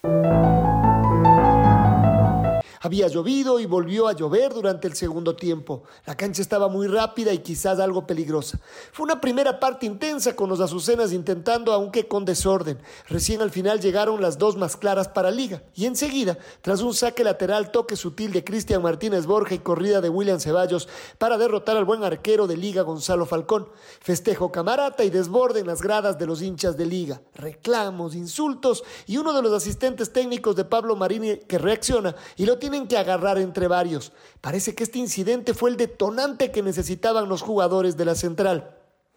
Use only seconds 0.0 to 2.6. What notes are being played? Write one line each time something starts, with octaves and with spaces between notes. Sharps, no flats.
E3 D5
E5
A1
F#5
A1
G#5
A2 A5
B5
E3
A5
A1
G#5
G#2 G#5
F#5
A1
E5
A1
F#5
E5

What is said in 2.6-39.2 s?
Había llovido y volvió a llover durante el segundo tiempo. La cancha estaba muy rápida y quizás algo peligrosa. Fue una primera parte intensa con los azucenas intentando, aunque con desorden. Recién al final llegaron las dos más claras para Liga. Y enseguida, tras un saque lateral, toque sutil de Cristian Martínez Borja y corrida de William Ceballos para derrotar al buen arquero de Liga Gonzalo Falcón. Festejo camarata y desborde en las gradas de los hinchas de Liga. Reclamos, insultos y uno de los asistentes técnicos de Pablo Marini que reacciona y lo tienen que agarrar entre varios. Parece que este incidente fue el detonante que necesitaban los jugadores de la central.